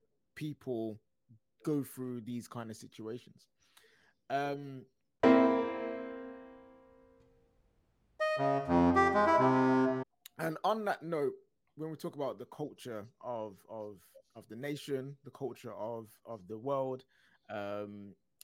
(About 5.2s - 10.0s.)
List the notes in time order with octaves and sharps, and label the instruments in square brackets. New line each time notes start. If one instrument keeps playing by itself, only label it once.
[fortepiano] A#3 C4 E4
[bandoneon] D#5
C#3
F2
G4
G#3
E4
C3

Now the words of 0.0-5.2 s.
people go through these kind of situations. Um,